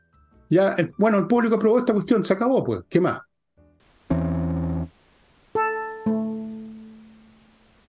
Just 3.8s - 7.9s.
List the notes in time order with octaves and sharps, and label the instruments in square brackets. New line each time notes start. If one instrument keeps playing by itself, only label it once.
[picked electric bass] E2 E3 C4 C#4
[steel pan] A4
A3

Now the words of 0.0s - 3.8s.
Ya, bueno, el público aprobó esta cuestión, se acabó, pues. ¿Qué más?